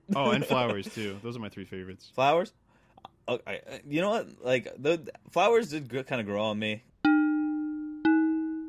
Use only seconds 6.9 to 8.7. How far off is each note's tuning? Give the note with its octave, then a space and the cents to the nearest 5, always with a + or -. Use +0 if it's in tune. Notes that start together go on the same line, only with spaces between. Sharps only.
D#4 -40
D#4 +40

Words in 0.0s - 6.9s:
oh, and Flowers too. Those are my three favorites. Flowers. Okay, you know what? Like the flowers did kind of grow on me.